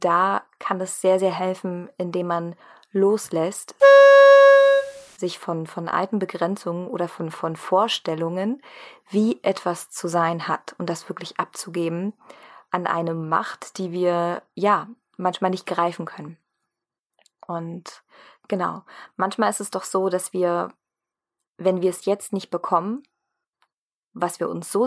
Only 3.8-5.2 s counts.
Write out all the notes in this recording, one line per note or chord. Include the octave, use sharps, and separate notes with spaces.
C#5